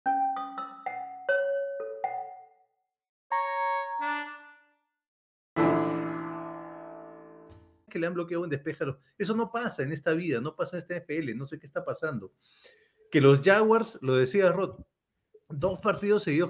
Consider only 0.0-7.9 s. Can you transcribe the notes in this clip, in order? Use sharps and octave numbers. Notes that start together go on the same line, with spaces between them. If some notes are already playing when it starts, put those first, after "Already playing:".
C#4
D#6
E6
F#5
C#5
A4
F#5
C#5 A#5
D4
A1 A#2 D3 E3 F3 E4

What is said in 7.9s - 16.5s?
que le han bloqueado un despeje. Eso no pasa en esta vida, no pasa en esta NFL, no sé qué está pasando. Que los Jaguars, lo decía Rod, dos partidos seguidos